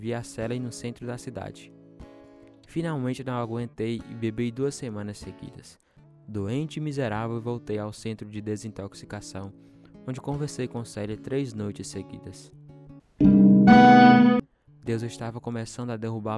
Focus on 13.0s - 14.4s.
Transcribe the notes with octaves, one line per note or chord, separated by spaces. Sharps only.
C3 D#3 G3 G#3 D4
A3 B3 F#5